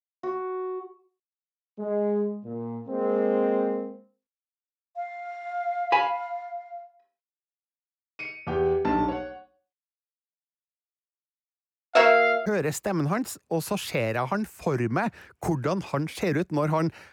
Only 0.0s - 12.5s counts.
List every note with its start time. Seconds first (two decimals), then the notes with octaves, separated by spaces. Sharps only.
0.23 F#4
1.78 G#3
2.44 A#2
2.87 G#3 A#3 C4
4.96 F5
5.92 G#5 B5
8.19 C#7 D#7
8.47 E2 G4 G5
8.85 D#1 B1 D4 A5
9.08 C#5 F#5
11.95 A#3 F#4 E5 F5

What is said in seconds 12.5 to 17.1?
hører stemmen hans, og så ser jeg han for meg hvordan han ser ut når han